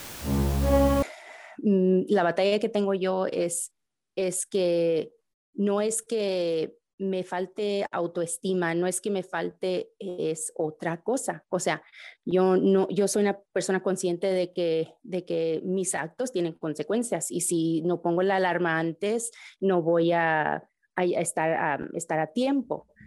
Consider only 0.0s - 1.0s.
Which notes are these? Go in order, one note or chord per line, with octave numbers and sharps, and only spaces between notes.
C#2
C#4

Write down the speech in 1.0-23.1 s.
mm, la batalla que tengo yo es, es que no es que me falte autoestima, no es que me falte, es otra cosa. O sea, yo no, yo soy una persona consciente de que, de que mis actos tienen consecuencias y si no pongo la alarma antes, no voy a, estar, a, estar a tiempo.